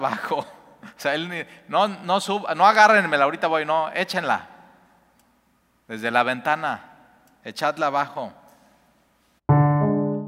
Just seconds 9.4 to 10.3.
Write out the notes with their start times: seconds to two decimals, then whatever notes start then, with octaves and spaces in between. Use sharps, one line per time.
9.49 D3
9.81 G#3 D4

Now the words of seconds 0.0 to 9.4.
abajo. O sea, él no, no, sub, no agárrenmela, ahorita voy, no, échenla. Desde la ventana, echadla abajo.